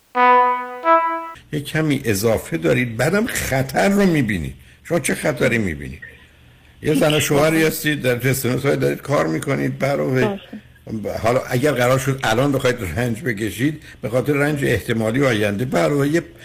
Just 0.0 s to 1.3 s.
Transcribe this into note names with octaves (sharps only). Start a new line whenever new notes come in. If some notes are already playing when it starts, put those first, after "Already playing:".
B3
E4